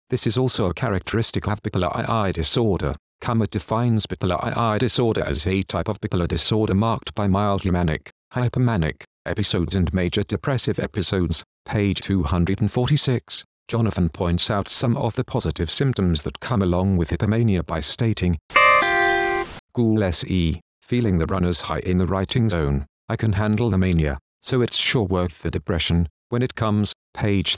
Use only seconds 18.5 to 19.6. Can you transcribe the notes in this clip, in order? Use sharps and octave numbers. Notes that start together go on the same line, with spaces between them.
C5 D5 D#5
F4 G4